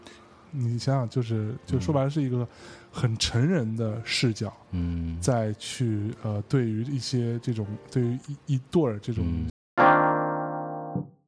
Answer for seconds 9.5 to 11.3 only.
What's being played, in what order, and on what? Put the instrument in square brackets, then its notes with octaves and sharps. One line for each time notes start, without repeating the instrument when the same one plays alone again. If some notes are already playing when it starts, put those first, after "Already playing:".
[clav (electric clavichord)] D#3 A#3 C4 D4 F4